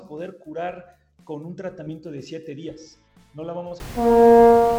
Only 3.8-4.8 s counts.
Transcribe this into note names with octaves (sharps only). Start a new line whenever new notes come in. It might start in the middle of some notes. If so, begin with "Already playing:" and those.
A#3